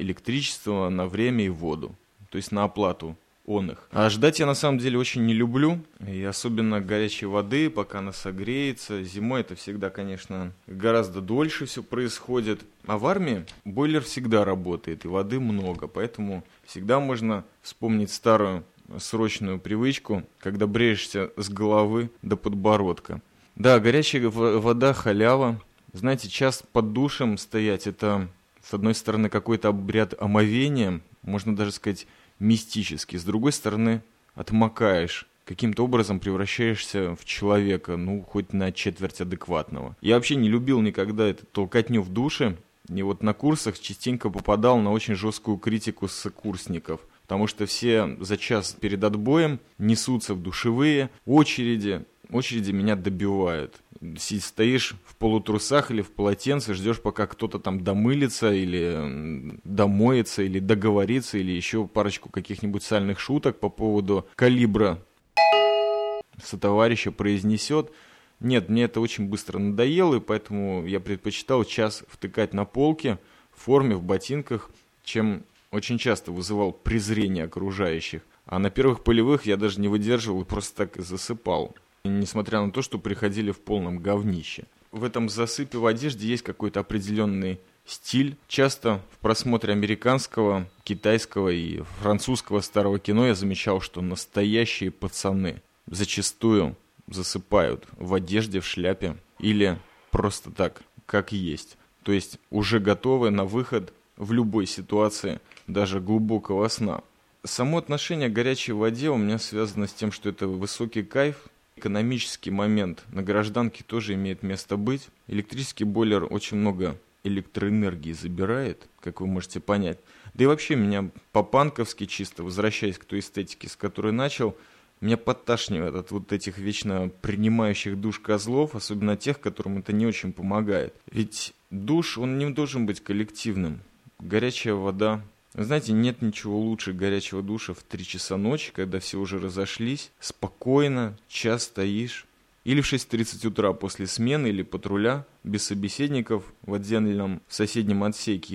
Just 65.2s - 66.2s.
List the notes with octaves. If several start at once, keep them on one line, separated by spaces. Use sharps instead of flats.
E5 G#5
G#4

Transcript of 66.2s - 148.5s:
сотоварища произнесет. Нет, мне это очень быстро надоело, и поэтому я предпочитал час втыкать на полке в форме, в ботинках, чем очень часто вызывал презрение окружающих. А на первых полевых я даже не выдерживал и просто так засыпал. Несмотря на то, что приходили в полном говнище. В этом засыпе в одежде есть какой-то определенный стиль. Часто в просмотре американского, китайского и французского старого кино я замечал, что настоящие пацаны зачастую засыпают в одежде, в шляпе или просто так, как есть. То есть уже готовы на выход в любой ситуации, даже глубокого сна. Само отношение к горячей воде у меня связано с тем, что это высокий кайф, экономический момент на гражданке тоже имеет место быть. Электрический бойлер очень много электроэнергии забирает, как вы можете понять. Да и вообще меня по-панковски чисто, возвращаясь к той эстетике, с которой начал, меня подташнивает от вот этих вечно принимающих душ козлов, особенно тех, которым это не очень помогает. Ведь душ, он не должен быть коллективным. Горячая вода. Знаете, нет ничего лучше горячего душа в 3 часа ночи, когда все уже разошлись, спокойно, час стоишь. Или в 6.30 утра после смены или патруля, без собеседников, в отдельном в соседнем отсеке